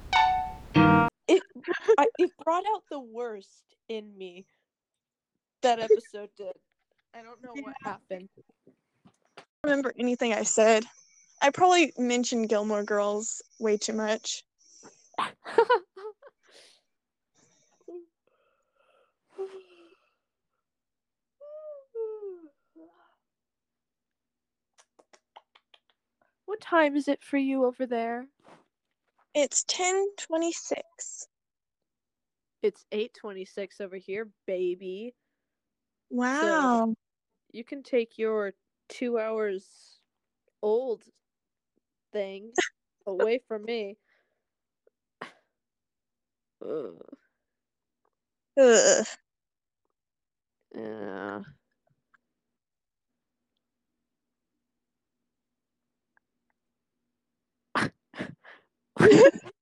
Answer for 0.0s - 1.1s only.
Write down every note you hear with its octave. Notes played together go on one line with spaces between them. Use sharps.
F#5 A5
G2 D#3 A#3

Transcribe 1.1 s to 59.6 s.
it, I, it brought out the worst in me. That episode did. I don't know what happened. I don't remember anything I said. I probably mentioned Gilmore Girls way too much. what time is it for you over there? It's 1026. It's 8:26 over here, baby. Wow. You can take your 2 hours old thing away from me. Ugh. Ugh. Yeah. What, if,